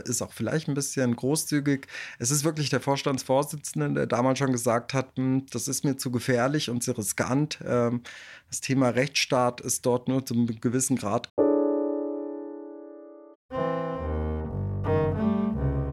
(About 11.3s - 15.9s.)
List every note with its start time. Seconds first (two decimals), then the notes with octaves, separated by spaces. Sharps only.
11.38 D4 E4 G#4 A4 C#5 D5
13.52 E3 C4
14.01 D#2
14.50 G1
14.84 F#1 D#3
15.15 G3 A3
15.55 C#2 C3